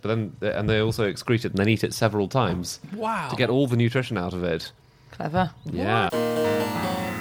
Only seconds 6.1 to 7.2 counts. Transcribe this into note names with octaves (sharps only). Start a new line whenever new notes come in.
A#2 D#3
D#3
G#2
D4
F2
F#3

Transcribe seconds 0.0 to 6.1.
But then, and they also excrete it and then eat it several times Wow. to get all the nutrition out of it. Clever. Yeah.